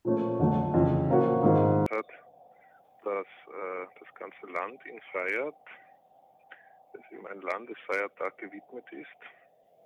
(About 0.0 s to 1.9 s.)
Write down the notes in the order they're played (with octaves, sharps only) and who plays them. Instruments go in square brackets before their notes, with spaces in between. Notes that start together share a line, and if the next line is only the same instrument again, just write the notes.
[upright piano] A#2 F3 A3 C#4
F2 D3 F#3 A3 D4
F2 C#3 E3
A#2 F3 A#3 C#4 F#4
G#2 D#3 G#3 C4 F4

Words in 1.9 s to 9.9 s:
hat, dass äh, das ganze Land ihn feiert, dass ihm ein Landesfeiertag gewidmet ist.